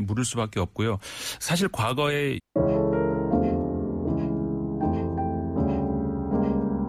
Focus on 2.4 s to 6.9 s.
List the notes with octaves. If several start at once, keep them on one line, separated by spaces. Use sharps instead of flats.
C#2 C#3 E3 C#4
A4
A#4
A#4
F1 E2 D3 F3 A3 F5
C#2 C#3 E3
F1 F2 E3 A3 G5
G5
D2 C#3 G3
C#2 C#3 G3 A#3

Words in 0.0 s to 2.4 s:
물을 수밖에 없고요. 사실 과거에